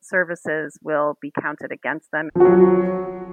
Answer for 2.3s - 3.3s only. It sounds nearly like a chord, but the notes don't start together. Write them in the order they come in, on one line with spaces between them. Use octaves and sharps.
F3 F#4 F#3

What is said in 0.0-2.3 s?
services will be counted against them